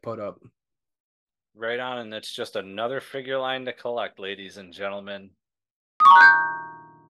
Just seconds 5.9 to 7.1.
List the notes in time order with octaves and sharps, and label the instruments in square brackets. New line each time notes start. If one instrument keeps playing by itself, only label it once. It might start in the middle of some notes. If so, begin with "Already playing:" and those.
[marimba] D#6
C#6
A#5
F#6
G6